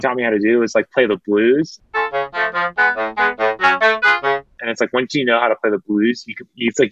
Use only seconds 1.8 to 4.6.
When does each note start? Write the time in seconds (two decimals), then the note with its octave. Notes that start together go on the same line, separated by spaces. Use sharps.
1.92 C#4 F4 A4
2.13 C#3
2.34 F3 A3
2.55 F3
2.76 G#3 B3
2.97 A2
3.18 G#3 B3
3.39 A2
3.61 F#3 C#4
3.82 A3
4.03 F4 G#4 B4
4.23 C#3